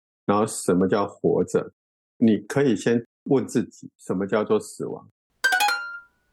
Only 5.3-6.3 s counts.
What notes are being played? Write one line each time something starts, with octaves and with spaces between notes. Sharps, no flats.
G6
F#5
G#5
F6